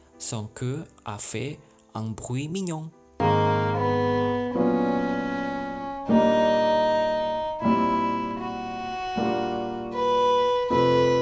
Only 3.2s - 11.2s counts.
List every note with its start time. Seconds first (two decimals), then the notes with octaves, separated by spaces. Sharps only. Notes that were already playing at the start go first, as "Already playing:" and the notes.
Already playing: G#2 D#3 G#3 A#3 C4
3.77 B3
4.55 A#2 F#3 B3 C#4 D4 F4
6.08 A#2 G3 A#3 D4 D#4
7.62 A#2 G3 C4 E4
8.39 F#4
9.16 A#2 G3 A#3 D4 F4
9.94 B4
10.70 F2 C3 F3 A3 B4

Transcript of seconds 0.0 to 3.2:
son queue a fait un bruit mignon.